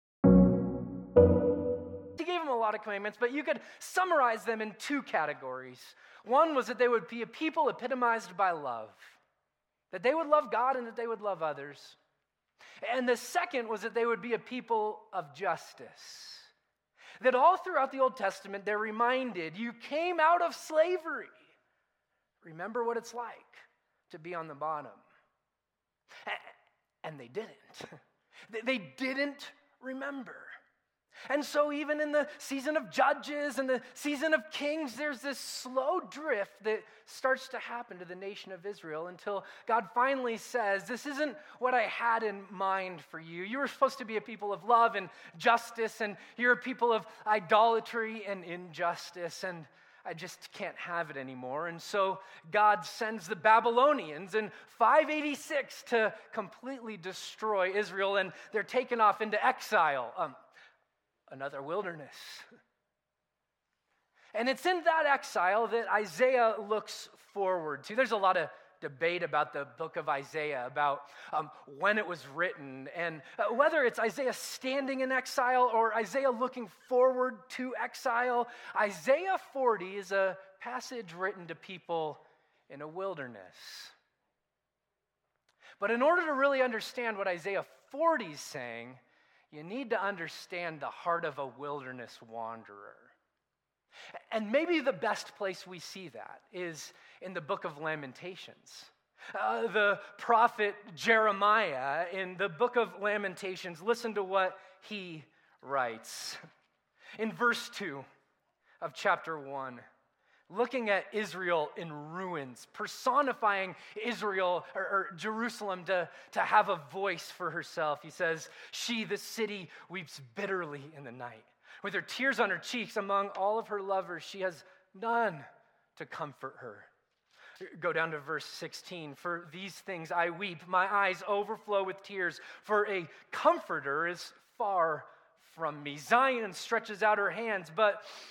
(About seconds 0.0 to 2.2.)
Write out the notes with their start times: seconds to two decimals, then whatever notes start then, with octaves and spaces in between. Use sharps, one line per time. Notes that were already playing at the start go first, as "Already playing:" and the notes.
0.24 B1 B2 F#3 C#4
1.16 F#2 E3 B3 D4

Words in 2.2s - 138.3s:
He gave them a lot of commandments, but you could summarize them in two categories. One was that they would be a people epitomized by love, that they would love God and that they would love others. And the second was that they would be a people of justice. that all throughout the Old Testament they're reminded you came out of slavery. Remember what it's like to be on the bottom. And they didn't. They didn't remember. And so, even in the season of Judges and the season of Kings, there's this slow drift that starts to happen to the nation of Israel until God finally says, This isn't what I had in mind for you. You were supposed to be a people of love and justice, and you're a people of idolatry and injustice. And I just can't have it anymore. And so God sends the Babylonians in 586 to completely destroy Israel, and they're taken off into exile. Um, another wilderness. And it's in that exile that Isaiah looks forward to. There's a lot of debate about the book of Isaiah, about um, when it was written, and uh, whether it's Isaiah standing in exile or Isaiah looking forward to exile. Isaiah 40 is a passage written to people in a wilderness. But in order to really understand what Isaiah 40 is saying, you need to understand the heart of a wilderness wanderer. And maybe the best place we see that is in the book of Lamentations. Uh, the prophet Jeremiah in the book of Lamentations, listen to what he writes. In verse 2 of chapter 1, looking at Israel in ruins, personifying Israel or, or, Jerusalem to, to have a voice for herself. He says, She, the city, weeps bitterly in the night. With her tears on her cheeks among all of her lovers, she has none to comfort her. Go down to verse 16. For these things I weep, my eyes overflow with tears, for a comforter is far from me. Zion stretches out her hands, but,